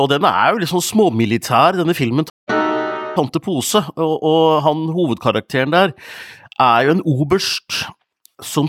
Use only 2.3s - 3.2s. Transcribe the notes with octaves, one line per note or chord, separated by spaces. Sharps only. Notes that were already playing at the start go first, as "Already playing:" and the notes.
D#4 F#4 G4 A4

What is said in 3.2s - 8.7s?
Tante Pose, og, og han hovedkarakteren der er jo en oberst som